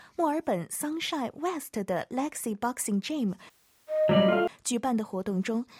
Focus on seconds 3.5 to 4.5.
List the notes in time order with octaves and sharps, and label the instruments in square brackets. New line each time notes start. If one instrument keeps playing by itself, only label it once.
[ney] D#5
[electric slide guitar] F#3 G3 D5 [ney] D#5
[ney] A3 [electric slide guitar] F4 F5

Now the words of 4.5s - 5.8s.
举办的活动中，